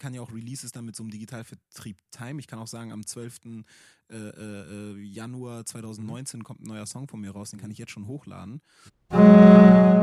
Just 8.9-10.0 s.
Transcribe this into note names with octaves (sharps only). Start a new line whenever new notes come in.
F#3 G#3